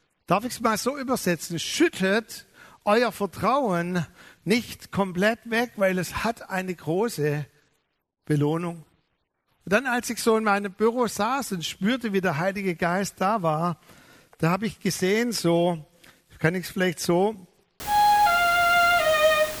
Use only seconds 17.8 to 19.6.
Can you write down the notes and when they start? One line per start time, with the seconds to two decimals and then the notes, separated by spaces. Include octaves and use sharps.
17.88 G#5
18.27 F5
19.00 D#5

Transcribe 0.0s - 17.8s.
Darf ich es mal so übersetzen? Schüttet euer Vertrauen nicht komplett weg, weil es hat eine große Belohnung. Und dann, als ich so in meinem Büro saß und spürte, wie der Heilige Geist da war, da habe ich gesehen, so, kann ich es vielleicht so